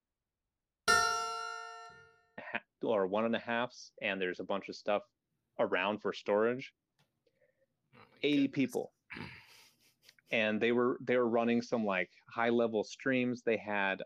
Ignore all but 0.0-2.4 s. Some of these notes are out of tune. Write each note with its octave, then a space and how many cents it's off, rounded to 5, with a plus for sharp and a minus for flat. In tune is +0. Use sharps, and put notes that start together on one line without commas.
A4 +45 F5 +15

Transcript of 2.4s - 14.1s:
a half or one and a halfs, and there's a bunch of stuff around for storage. Oh 80 goodness. people. And they were they were running some like high level streams. They had